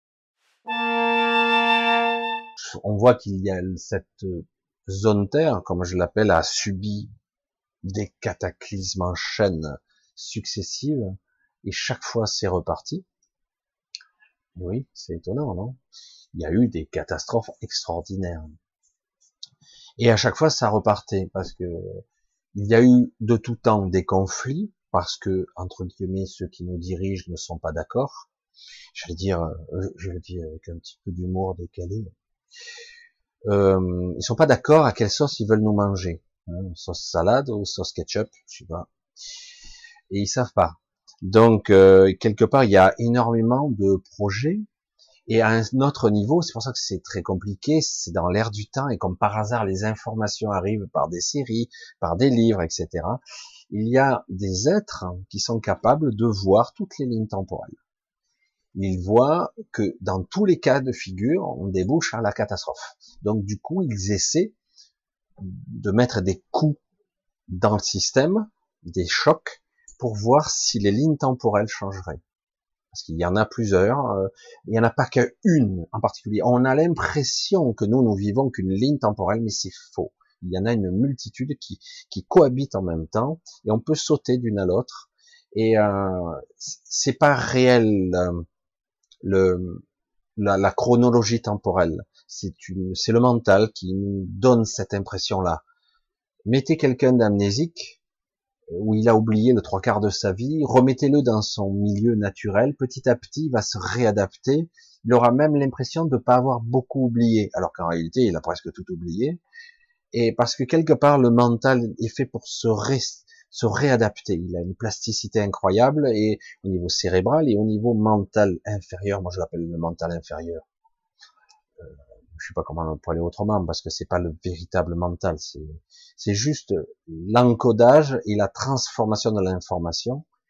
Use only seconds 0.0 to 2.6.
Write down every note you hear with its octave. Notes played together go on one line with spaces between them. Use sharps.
A#3 A5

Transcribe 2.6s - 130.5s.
on voit qu'il y a cette zone Terre, comme je l'appelle, a subi des cataclysmes en chaîne successives, et chaque fois c'est reparti. oui, c'est étonnant, non? Il y a eu des catastrophes extraordinaires. Et à chaque fois ça repartait, parce que il y a eu de tout temps des conflits, parce que, entre guillemets, ceux qui nous dirigent ne sont pas d'accord, j'allais dire, euh, je le dis avec un petit peu d'humour décalé, euh, ils sont pas d'accord à quelle sauce ils veulent nous manger. hein, sauce salade ou sauce ketchup, je sais pas. Et ils savent pas. Donc euh, quelque part, il y a énormément de projets. Et à un autre niveau, c'est pour ça que c'est très compliqué, c'est dans l'air du temps, et comme par hasard les informations arrivent par des séries, par des livres, etc., il y a des êtres qui sont capables de voir toutes les lignes temporelles. Ils voient que dans tous les cas de figure, on débouche à la catastrophe. Donc du coup, ils essaient de mettre des coups dans le système, des chocs, pour voir si les lignes temporelles changeraient. Parce qu'il y en a plusieurs, euh, il n'y en a pas qu'une en particulier. On a l'impression que nous, nous vivons qu'une ligne temporelle, mais c'est faux. Il y en a une multitude qui, qui cohabitent en même temps, et on peut sauter d'une à l'autre. Et euh, c'est pas réel euh, le, la, la, chronologie temporelle. C'est le mental qui nous donne cette impression-là. Mettez quelqu'un d'amnésique, où il a oublié le trois quarts de sa vie, remettez-le dans son milieu naturel, petit à petit, il va se réadapter, il aura même l'impression de ne pas avoir beaucoup oublié, alors qu'en réalité, il a presque tout oublié, et parce que quelque part, le mental est fait pour se, se réadapter, il a une plasticité incroyable, et au niveau cérébral et au niveau mental inférieur, moi je l'appelle le mental inférieur, euh, je sais pas comment on peut aller autrement parce que c'est pas le véritable mental, c'est juste l'encodage et la transformation de l'information